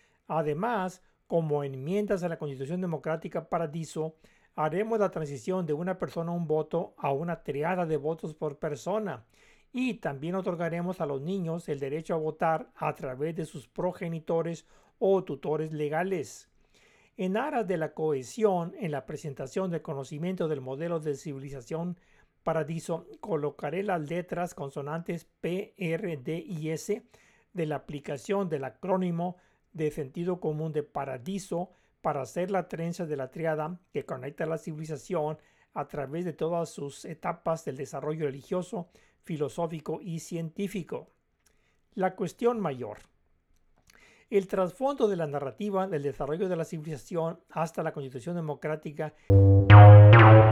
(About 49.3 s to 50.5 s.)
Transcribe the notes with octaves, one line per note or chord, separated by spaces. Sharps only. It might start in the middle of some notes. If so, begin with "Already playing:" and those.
Already playing: G2
G#2
A#2
A2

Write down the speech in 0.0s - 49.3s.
Además, como enmiendas a la Constitución Democrática Paradiso, haremos la transición de una persona a un voto a una triada de votos por persona y también otorgaremos a los niños el derecho a votar a través de sus progenitores o tutores legales. En aras de la cohesión en la presentación del conocimiento del modelo de civilización paradiso, colocaré las letras consonantes P, R, D y S de la aplicación del acrónimo de sentido común de paradiso para hacer la trenza de la triada que conecta la civilización a través de todas sus etapas del desarrollo religioso, filosófico y científico. La cuestión mayor. El trasfondo de la narrativa del desarrollo de la civilización hasta la constitución democrática